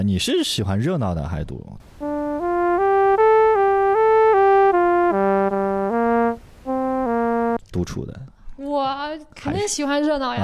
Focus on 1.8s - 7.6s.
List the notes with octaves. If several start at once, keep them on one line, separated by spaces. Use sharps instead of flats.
D4
F4
G4
A4
G4
A4
G4
F4
G3
G3
A#3
C4
A#3